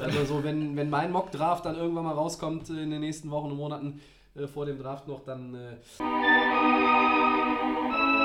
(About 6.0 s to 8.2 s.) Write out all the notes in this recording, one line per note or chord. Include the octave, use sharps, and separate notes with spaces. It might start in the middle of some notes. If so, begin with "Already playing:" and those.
Already playing: B3 D#4 G4
A6
D#6
A3 C#4 E4 E6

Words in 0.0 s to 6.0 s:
Also so, wenn, wenn mein Mock-Draft dann irgendwann mal rauskommt äh, in den nächsten Wochen und Monaten äh, vor dem Draft noch, dann, äh,